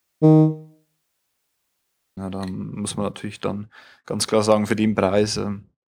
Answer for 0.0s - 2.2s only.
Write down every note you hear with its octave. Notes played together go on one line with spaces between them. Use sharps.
D#3